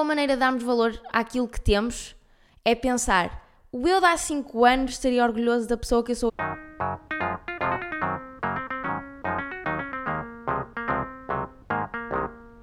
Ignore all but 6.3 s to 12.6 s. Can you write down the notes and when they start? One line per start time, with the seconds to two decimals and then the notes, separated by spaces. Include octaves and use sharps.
6.39 F#2 D#3 F#3 D#4
6.80 F#2 C#3 F#3
7.11 D#4
7.20 F#2 F3 G#3 F4
7.48 F4
7.61 F2 C3 F3 G#3 F4
7.72 F#4
7.82 F4
7.92 D#4
8.02 F#2 D#3 F#3 C4
8.43 F#2 C#3 F#3 A#3
8.56 C4
8.70 C4
8.84 G#2 D#3 F#3 C#4
9.24 F#2 F3 G#3 D#4
9.38 C#4
9.51 F#4
9.66 D#2 D#3 F#3 D#4
9.79 C#4
9.93 C4
10.06 D#2 D#3 G#3 A#3
10.48 C#2 C3 F3 G#3
10.77 A#3
10.88 C#2 C3 F3 G#3 C4
11.29 C#2 C3 F#3
11.70 G#2 D#3 G#3 A#3
11.94 A#3
12.11 C2 C3 D#3 G#3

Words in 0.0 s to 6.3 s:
maneira de darmos valor àquilo que temos é pensar o eu de há 5 anos estaria orgulhoso da pessoa que eu sou